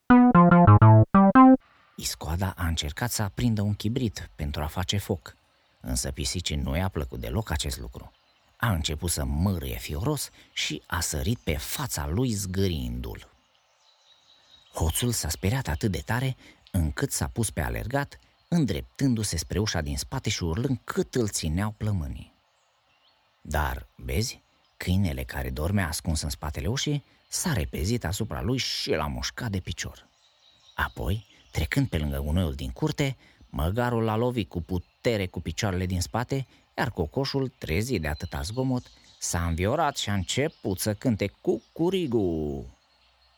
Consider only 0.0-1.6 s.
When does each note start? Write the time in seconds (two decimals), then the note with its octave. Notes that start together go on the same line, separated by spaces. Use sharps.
0.10 B3
0.35 F3
0.51 F3
0.67 G#2
0.82 A2
1.14 G3
1.35 C4